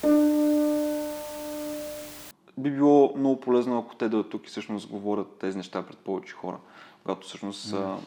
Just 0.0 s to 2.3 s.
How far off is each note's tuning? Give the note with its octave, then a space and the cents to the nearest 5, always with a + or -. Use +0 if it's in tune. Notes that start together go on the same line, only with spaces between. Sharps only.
D4 +30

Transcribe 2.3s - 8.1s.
би било много полезно, ако те да тук и всъщност говорят тези неща пред повече хора. Когато всъщност mm.